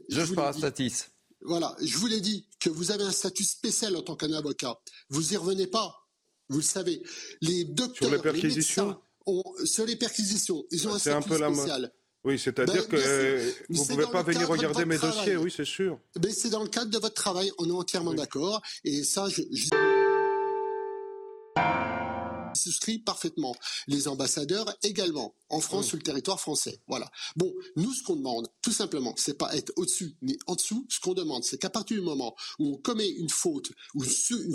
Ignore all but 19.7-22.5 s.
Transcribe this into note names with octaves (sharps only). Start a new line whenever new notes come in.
G4 A4
F2 A2 A#3 G5